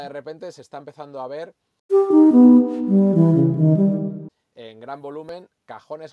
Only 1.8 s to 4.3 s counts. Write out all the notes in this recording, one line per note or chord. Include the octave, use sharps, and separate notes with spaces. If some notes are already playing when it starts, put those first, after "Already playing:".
G4
D#4
B3
G3
E3
C#3
D#3
G3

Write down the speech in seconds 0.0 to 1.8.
de repente se está empezando a ver